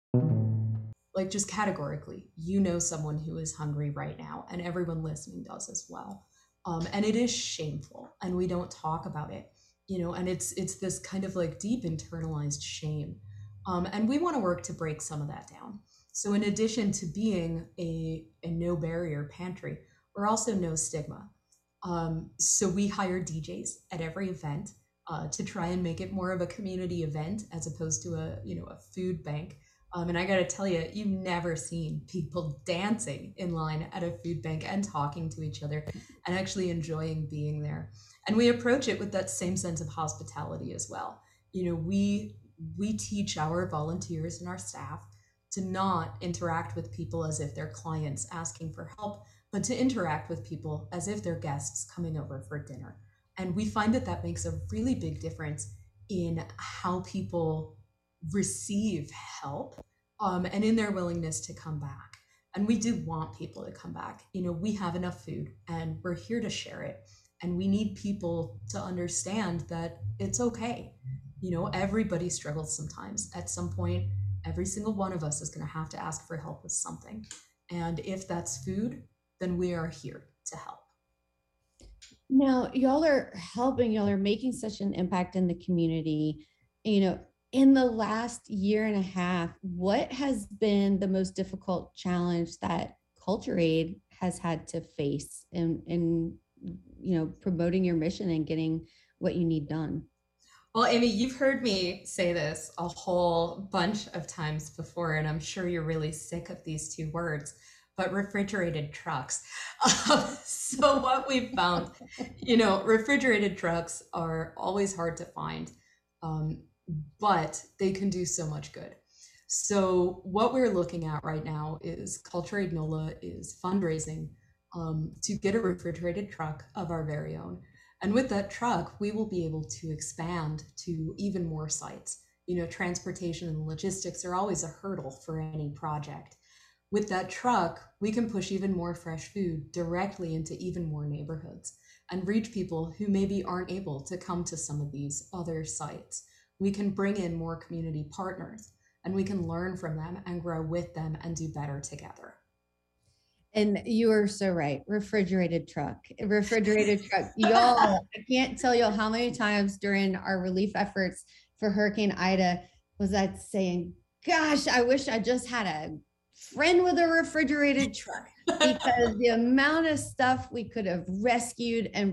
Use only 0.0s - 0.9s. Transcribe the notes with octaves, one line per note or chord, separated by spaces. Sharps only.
B2
D#3
A2